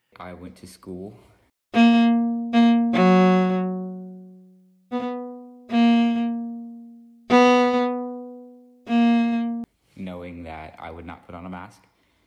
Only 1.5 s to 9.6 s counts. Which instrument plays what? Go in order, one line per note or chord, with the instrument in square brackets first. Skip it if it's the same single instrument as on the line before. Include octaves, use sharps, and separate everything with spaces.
[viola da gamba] A#3
A#3
F#3
B3
A#3
B3
A#3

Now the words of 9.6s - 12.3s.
knowing that I would not put on a mask